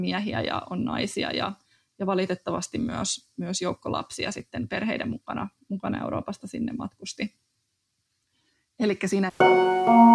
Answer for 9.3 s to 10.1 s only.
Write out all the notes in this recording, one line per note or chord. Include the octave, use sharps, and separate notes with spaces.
F#3 F#5
A#3